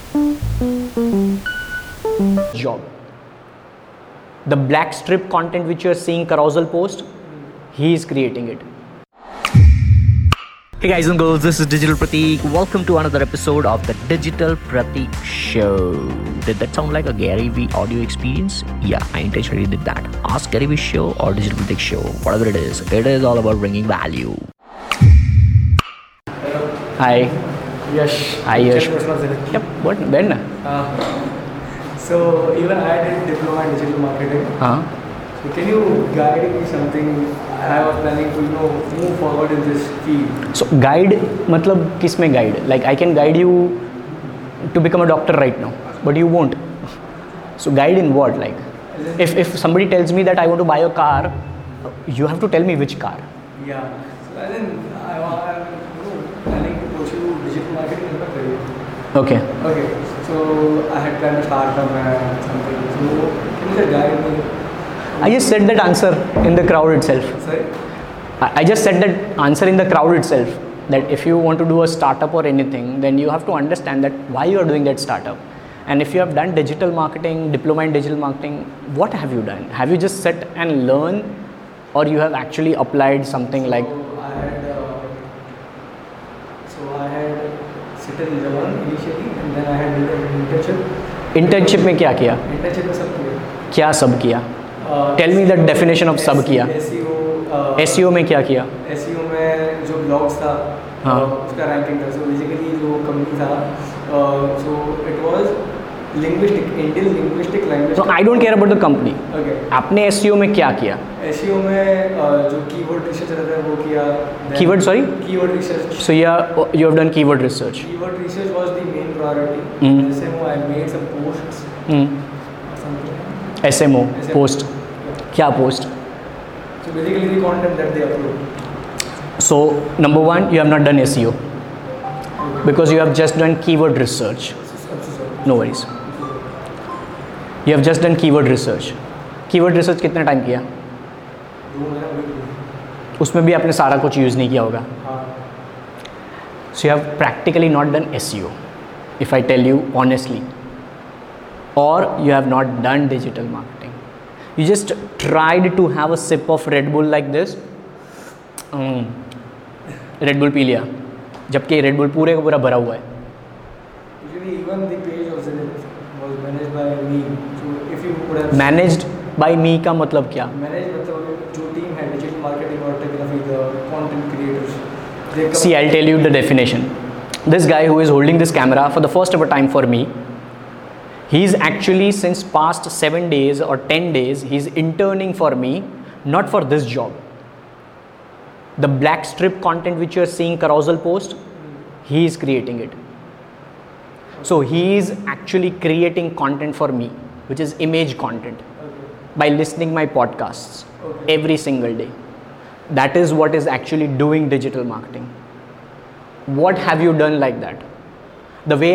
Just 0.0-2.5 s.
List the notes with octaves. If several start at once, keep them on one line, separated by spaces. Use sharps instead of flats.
D4
A1
B3
A#3
G3
F#6
A4
G3
D5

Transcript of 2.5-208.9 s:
job. The black strip content which you're seeing carousel post, he is creating it. Hey guys and girls, this is Digital Pratik. Welcome to another episode of the Digital Pratik Show. Did that sound like a Gary Vee audio experience? Yeah, I intentionally did that. Ask Gary Vee Show or Digital Pratik Show, whatever it is. It is all about bringing value. Hi. Yash. Hi, Yash. Chairperson of Zenith. Yep, what? When? Uh, so even I did diploma in digital marketing. Huh? Can you guide me something? I was planning to you know move forward in this field. So guide मतलब किसमें guide? Like I can guide you to become a doctor right now, but you won't. So guide in what? Like if if somebody tells me that I want to buy a car, you have to tell me which car. Yeah. So and then I was you know, planning to pursue digital marketing as a career. Okay. Okay. So I had planned to start from uh, something. So can you guide me? I just said that answer in the crowd itself. Sorry. I I just said that answer in the crowd itself. That if you want to do a startup or anything, then you have to understand that why you are doing that startup. And if you have done digital marketing, diploma in digital marketing, what have you done? Have you just sit and learn, or you have actually applied something like? So I had uh, so I had sit in Japan initially, and then I had done an internship. Internship में क्या किया Internship में सब किया. क्या सब किया Tell me the definition of सब किया। एस में क्या किया? SEO में जो ब्लॉग्स था हाँ. uh, उसका रैंकिंग था। सो बेसिकली जो कंपनी था so it was linguistic Indian linguistic language तो I don't care about the company आपने एसईओ में क्या किया? SEO में uh, जो कीवर्ड रिसर्च रहता है वो किया। Keyword, sorry? Keyword research so yeah you have done keyword research keyword research was the main priority hmm. जैसे वो I made some posts something S M O post क्या post so number one you have not done S C O because you have just done keyword research no worries you have just done keyword research keyword research कितने time किया? उसमें भी आपने सारा कुछ use नहीं किया होगा। So you have practically not done S C O if I tell you honestly और you have not done digital mark you just tried to have a sip of Red Bull like this, um, Red Bull पी लिया जबकि Red Bull पूरे का पूरा भरा हुआ है मैनेज्ड बाई मी का मतलब क्या See, I'll tell you the definition. This guy who is holding this camera for the first ever time for me he's actually since past seven days or 10 days, he's interning for me, not for this job. The black strip content which you're seeing carousel post, he is creating it. So he is actually creating content for me, which is image content okay. by listening my podcasts Okay. every single day that is what is actually doing digital marketing what have you done like that the way